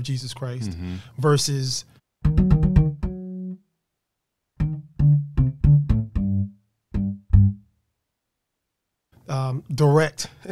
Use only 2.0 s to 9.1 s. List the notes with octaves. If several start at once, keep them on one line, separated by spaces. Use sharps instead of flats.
D#3
F#3
D#3
F#3
D#3
F#3
D#3
D3
C3
D3
A2
G2
G2
G2